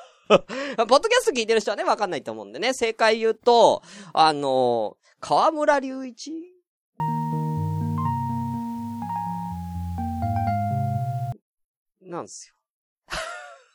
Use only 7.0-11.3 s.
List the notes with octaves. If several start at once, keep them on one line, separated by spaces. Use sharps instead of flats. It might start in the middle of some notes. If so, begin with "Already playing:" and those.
Already playing: D#3 A#5
A#3
D#3
G2
A#3
C6
C3 A#5
A#3
A#3
G#2
F3 G#5
A#5
G#5
F3
F2
F2
A#3 G5
G#2 F5
G5
G#3 F5
C3
A#2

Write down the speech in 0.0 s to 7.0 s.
ポッドキャスト聞いてる人はね、わかんないと思うんでね、正解言うと、あのー、河村隆一